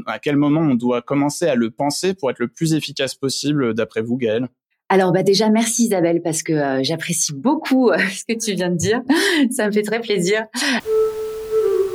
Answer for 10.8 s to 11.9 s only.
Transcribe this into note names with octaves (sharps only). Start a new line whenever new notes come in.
A4
A4
G4
F#4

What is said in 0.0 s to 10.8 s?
À quel moment on doit commencer à le penser pour être le plus efficace possible, d'après vous, Gaël? Alors bah déjà merci Isabelle parce que euh, j'apprécie beaucoup euh, ce que tu viens de dire. Ça me fait très plaisir.